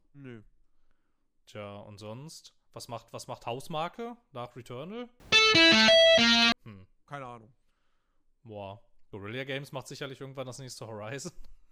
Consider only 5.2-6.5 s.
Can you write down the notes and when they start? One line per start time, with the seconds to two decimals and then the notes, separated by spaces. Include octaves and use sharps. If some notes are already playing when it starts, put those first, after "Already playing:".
5.33 A4
5.55 E4
5.72 A3
5.88 E5
6.18 A#3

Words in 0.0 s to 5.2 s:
Nö. Tja, und sonst? Was macht, was macht Hausmarke nach Returnal?